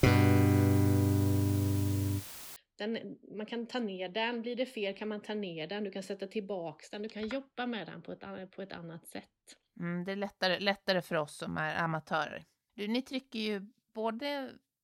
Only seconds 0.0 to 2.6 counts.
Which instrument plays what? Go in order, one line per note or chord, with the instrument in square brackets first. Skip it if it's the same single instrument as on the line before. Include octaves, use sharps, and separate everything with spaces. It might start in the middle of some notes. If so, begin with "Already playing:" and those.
[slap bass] G2 B2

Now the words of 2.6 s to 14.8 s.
den, man kan ta ner den, blir det fel kan man ta ner den, du kan sätta tillbaks den, du kan jobba med den på ett, på ett annat sätt. Mm, det är lättare, lättare för oss som är amatörer. Du, ni trycker ju både